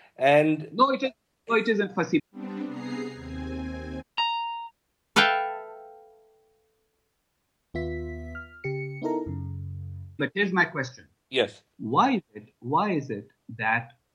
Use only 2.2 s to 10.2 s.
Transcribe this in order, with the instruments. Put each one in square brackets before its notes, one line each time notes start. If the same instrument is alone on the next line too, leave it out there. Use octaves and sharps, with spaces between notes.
[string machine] G3 B3 C4 D4
C3 B3 G#4 A#5 C7
D#2 C4 G#5
[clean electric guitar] A#5
[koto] A4 B4 E5 F5 G5 A5
[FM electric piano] D#2 B3 F4 E5 B6
F6
C#3 G4 C#7
B3 D#4 E4 A4 A#4 A#5
F#2 C#3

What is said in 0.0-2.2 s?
And No, it is. No, it isn't Fasi.